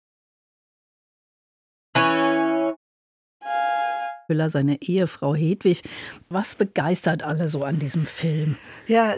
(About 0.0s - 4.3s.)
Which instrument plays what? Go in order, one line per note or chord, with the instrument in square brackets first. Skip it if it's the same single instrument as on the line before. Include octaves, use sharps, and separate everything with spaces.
[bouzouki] E3 C#4
[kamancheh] F5 G#5